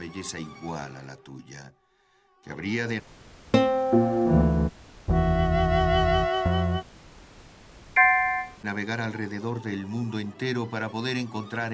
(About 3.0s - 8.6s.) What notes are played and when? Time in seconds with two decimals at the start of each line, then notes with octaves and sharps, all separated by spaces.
3.54 C4
3.92 A#2
4.26 D2 E3
5.08 F1 D#2 E3 F#4 E5
6.46 F2
7.96 F#5 C6 G6 A6 C7 D7